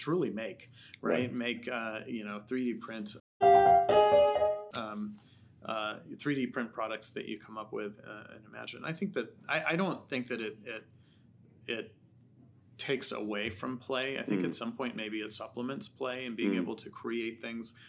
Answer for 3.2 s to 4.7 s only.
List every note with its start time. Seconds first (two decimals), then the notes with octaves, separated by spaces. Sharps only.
3.42 G4 F5
3.54 G5
3.66 F5
3.89 G#4 D#5
4.12 D5
4.35 D#5